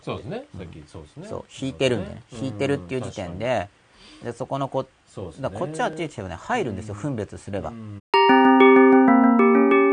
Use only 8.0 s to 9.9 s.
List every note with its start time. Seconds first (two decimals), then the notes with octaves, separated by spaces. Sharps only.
8.14 G4 A#5
8.29 C4
8.45 C4
8.60 G4
8.76 C4
8.93 C4
9.08 A#3
9.24 A#3
9.39 G4
9.55 C#4
9.71 G4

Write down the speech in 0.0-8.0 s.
そうですね、さっきそうですね。そう、引いてるんでね。引いてるっていう時点で、で、そこのこ、そうですね。だこっちあっちってね、入るんですよ、分別すれば。